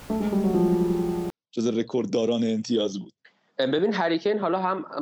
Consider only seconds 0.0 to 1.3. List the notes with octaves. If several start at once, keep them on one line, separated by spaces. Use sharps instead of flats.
A3
G#3
G3
F#3
F3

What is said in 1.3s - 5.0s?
جز رکوردداران امتیاز بود. ببین هری کین حالا هم